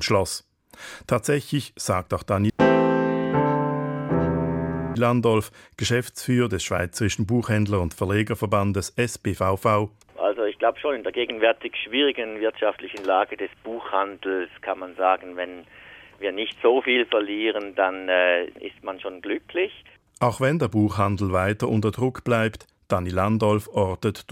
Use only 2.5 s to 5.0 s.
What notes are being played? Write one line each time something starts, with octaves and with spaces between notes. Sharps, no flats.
E3 A3 C4 G4
D3 C4 A4
E2 C3 E3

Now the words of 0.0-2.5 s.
schloss. Tatsächlich, sagt auch Dani